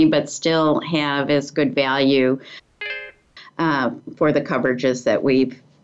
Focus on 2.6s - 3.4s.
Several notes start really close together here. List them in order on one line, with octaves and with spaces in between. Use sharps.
G#4 D5 C5